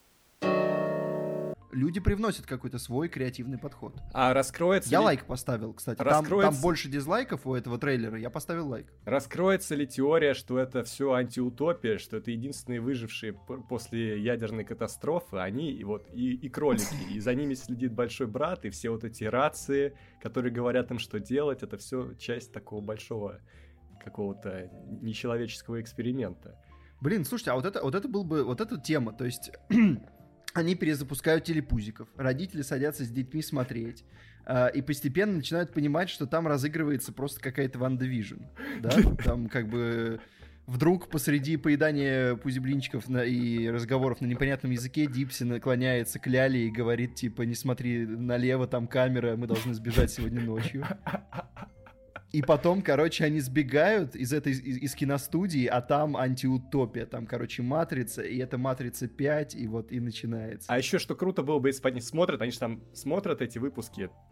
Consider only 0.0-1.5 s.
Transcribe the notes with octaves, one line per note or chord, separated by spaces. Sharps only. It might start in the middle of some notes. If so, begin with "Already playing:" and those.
G2 D#3 F#3 A3